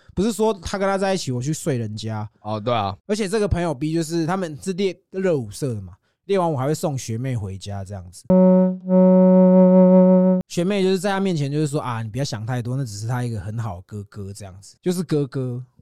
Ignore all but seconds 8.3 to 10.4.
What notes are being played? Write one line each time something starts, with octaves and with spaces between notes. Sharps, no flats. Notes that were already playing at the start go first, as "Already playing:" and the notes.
Already playing: F#3
F#3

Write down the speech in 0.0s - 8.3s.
不是说他跟他在一起，我去睡人家。哦，对啊，而且这个朋友 B 就是他们是练热舞社的嘛，练完舞还会送学妹回家这样子。